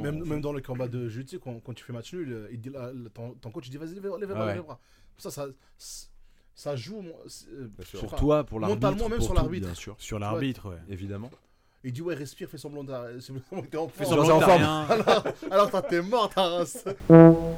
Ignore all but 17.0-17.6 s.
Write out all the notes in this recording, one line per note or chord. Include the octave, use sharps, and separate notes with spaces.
E3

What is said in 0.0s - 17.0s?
même, en fait. même dans le combat de jiu-jitsu, quand, quand tu fais match nul, euh, il dit, là, le- ton, ton coach il dit vas-y, lève, les bras, Ah ouais. Ça, ça, ça joue. euh. Pour toi, pour l'arbitre, mentalement, même pour sur l'arbitre. bien sûr, Sur l'arbitre, ouais. évidemment. Il dit ouais, respire, fais semblant de t'es en Fais forme. semblant en forme. rien. Alors toi, t'es mort, ta race.